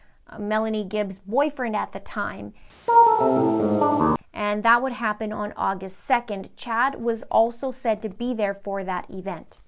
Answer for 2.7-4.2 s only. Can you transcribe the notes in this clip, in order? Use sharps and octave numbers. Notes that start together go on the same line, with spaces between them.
A#4
A4
C3
A2
G#2
D4
D#2